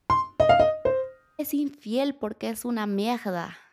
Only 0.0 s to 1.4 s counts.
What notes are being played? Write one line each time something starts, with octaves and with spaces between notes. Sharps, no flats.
C6
D#5
F5
D#5
C5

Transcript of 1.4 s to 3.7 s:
es infiel porque es una mierda.